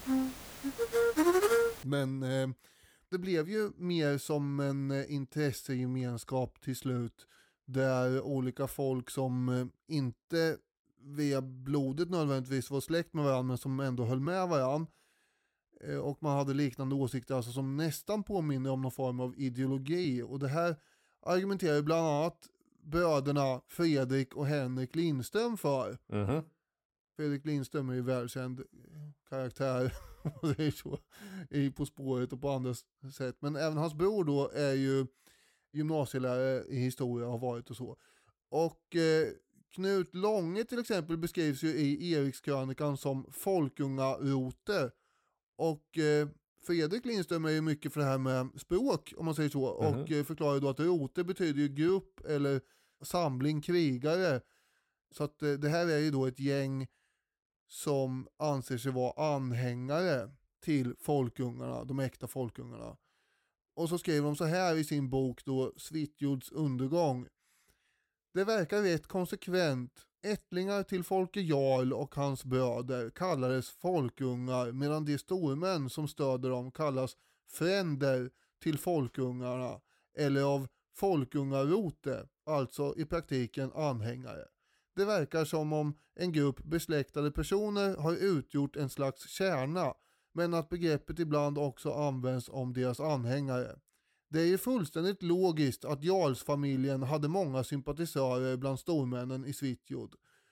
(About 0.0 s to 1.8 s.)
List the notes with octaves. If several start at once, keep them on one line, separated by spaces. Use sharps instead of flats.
C4
C#4
A#4
A#4
D#4
F4
F#4
G#4
A#4